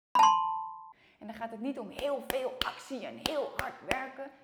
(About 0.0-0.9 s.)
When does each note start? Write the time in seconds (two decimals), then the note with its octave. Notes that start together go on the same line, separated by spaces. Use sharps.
0.15 B5
0.19 A5
0.23 C6